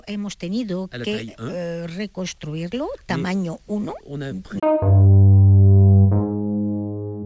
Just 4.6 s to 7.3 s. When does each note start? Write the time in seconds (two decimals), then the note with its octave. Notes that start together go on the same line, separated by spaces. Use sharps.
4.63 D#4
4.82 G2
6.12 G#2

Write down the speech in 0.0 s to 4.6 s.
hemos tenido que eh, reconstruirlo, tamaño 1,